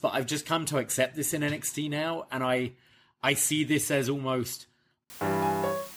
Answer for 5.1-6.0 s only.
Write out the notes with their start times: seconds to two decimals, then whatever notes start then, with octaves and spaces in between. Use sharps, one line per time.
5.21 G2 E3 G3
5.42 G#5
5.64 C#5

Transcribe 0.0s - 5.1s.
But I've just come to accept this in NXT now, and I I see this as almost